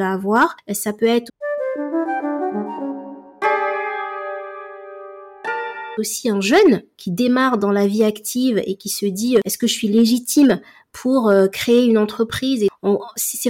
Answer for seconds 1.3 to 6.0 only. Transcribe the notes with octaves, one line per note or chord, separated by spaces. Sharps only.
D5
C5
D4
E4
G5
D4
F#4
G#3
A#5
C#4
G4 G#4 D5
A#4 A5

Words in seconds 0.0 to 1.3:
va avoir ça peut être